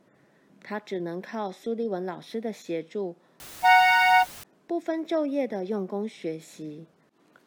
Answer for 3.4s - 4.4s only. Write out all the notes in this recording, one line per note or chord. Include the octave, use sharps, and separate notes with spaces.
F#5 A#5